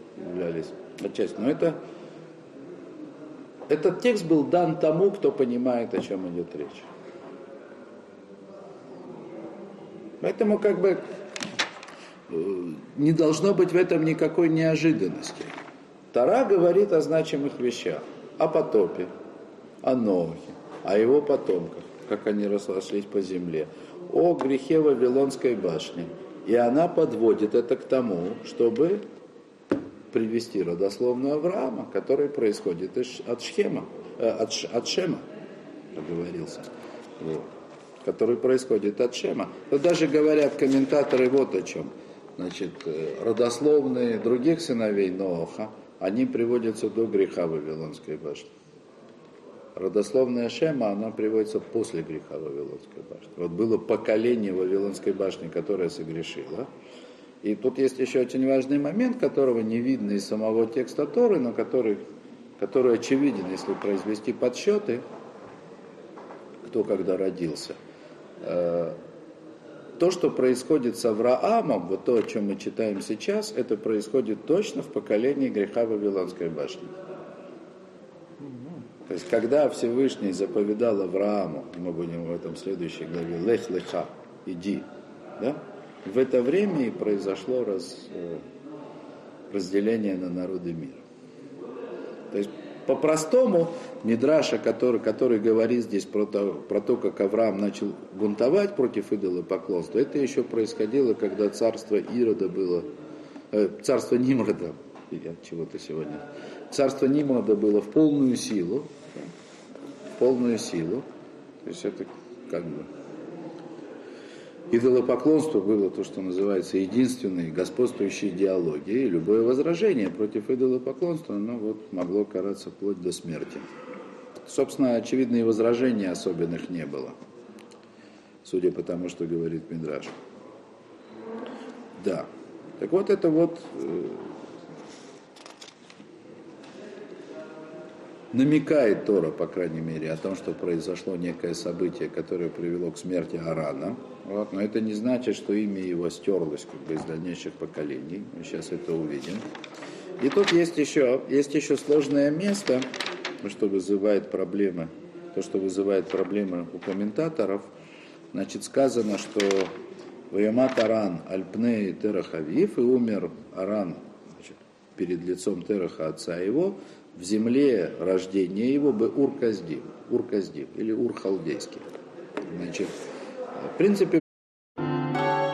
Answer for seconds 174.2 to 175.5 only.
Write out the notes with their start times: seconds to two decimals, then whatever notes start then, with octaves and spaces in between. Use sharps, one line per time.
174.78 D3 E3 C4 F4
175.15 G4 A4 C#5 F#5